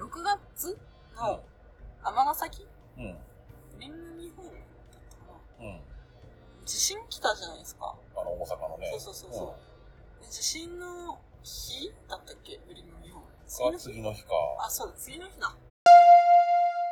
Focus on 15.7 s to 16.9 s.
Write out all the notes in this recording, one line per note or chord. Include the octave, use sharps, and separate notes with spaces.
F5